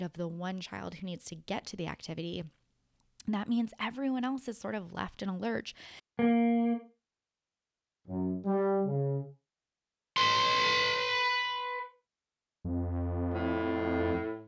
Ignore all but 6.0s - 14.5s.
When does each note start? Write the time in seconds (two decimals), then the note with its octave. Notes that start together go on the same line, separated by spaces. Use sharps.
6.19 A#3
8.07 F#2
8.45 G3
8.85 C#3
10.17 B4 C6
12.65 F2
13.34 A2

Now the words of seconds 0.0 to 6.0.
of the one child who needs to get to the activity, that means everyone else is sort of left in a lurch,